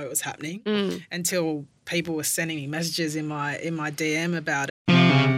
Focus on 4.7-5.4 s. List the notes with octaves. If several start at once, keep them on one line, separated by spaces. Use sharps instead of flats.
C3 F3
C#3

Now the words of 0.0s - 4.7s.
it was happening mm. until people were sending me messages in my in my DM about